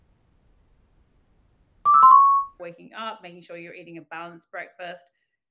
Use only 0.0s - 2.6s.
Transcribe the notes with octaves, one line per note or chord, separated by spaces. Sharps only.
D6
E6
C6
C#6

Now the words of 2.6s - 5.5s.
waking up, making sure you're eating a balanced breakfast,